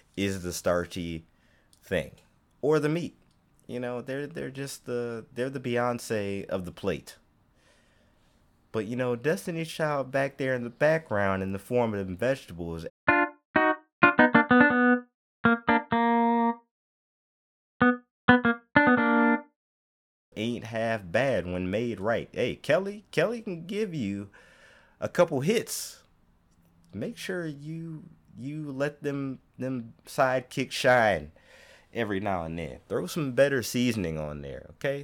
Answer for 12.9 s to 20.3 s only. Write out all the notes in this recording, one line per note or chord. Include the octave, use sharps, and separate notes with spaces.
D4 F4
D#4 F#4
D4 F4
B3 D#4
A#3 D4
B3
D4
B3
A#3
A#3 D4
A#3
B3
B3
A#3
D4
B3
A#3 D4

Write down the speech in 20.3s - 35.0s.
ain't half bad when made right. Hey, Kelly, Kelly can give you a couple hits. Make sure you you let them them sidekicks shine every now and then. Throw some better seasoning on there, okay?